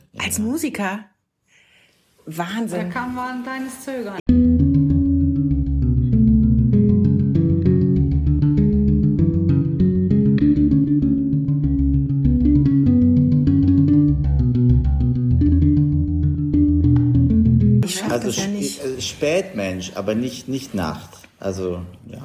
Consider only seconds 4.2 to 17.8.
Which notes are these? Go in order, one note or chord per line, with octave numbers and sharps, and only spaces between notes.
E2 B3
E2
D3 C#4
D3
E2 C#4
E2
D3
D3
C#2
C#2
B2
B2
C#2 A3
C#2
B2
B2
F#2 G#3
F#2
C#3
C#3
F#2 E3
F#2
C#3 F#3
C#3
D2
D2
D3
D3
D2 G#3
D2
D3
D3
F#2 E3
F#2
C#3
C#3
F#2 F#3
F#2
C#3 G#3
C#3
D2 D4
D2 D4
D3 C#4
D3 D4
D2 C#4
D2
D3
D3
C#2 C#4
C#2
C#3
C#3
C#2 B3
C#2 D4
C#3
C#4
C#3
F#2 B3
F#2
D3
D3
F#2 C#4
F#2
C#4
D3
D4
D3
C#2
C#2
B2
B2
C#2
C#2
B2
B2
E2
E2 D4
C#4
D3 D4
D3
E2
E2
D3
D3
E2 D4
E2
B2 D4
B2
E2 C#4
E2 A3
B2 A3
B2 G#3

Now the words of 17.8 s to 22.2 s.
Ich ne? schaff- Also das ja nicht. äh, Spätmensch, aber nicht, nicht Nacht. Also, ja.